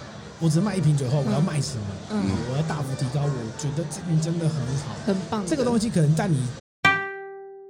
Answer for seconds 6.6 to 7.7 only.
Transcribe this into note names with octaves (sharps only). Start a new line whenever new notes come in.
G4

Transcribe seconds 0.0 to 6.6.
我只能卖一瓶酒的话，我要卖什么？嗯，我要大幅提高，我觉得这瓶真的很好，很棒。这个东西可能在你